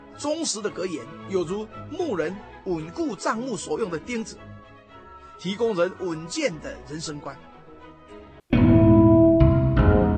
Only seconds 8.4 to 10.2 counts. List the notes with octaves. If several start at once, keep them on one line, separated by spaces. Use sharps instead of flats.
D#1 G#2 B3 E4
C2
A1 E2 G#2